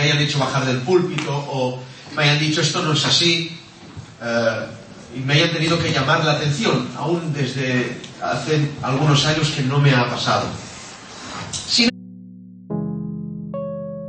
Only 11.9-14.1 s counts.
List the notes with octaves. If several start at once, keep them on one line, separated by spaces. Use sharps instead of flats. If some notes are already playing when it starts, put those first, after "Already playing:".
Already playing: A2 F#3 B3
F#2 C#3 E3 G#3
C#5